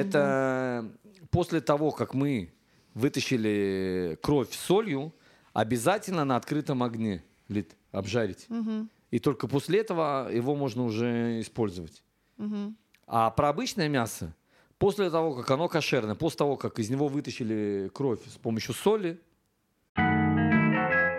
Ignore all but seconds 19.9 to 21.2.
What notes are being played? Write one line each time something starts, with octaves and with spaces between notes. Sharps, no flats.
F#2 D#3 A3 G#4 F#5 B5
A#3
D#3 F#3 A3 E4
F#4 A4 A#4 C5
F2 E5 G#5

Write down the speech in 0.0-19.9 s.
Это после того, как мы вытащили кровь солью, обязательно на открытом огне лит, обжарить. И только после этого его можно уже использовать. А про обычное мясо, после того, как оно кошерное, после того, как из него вытащили кровь с помощью соли,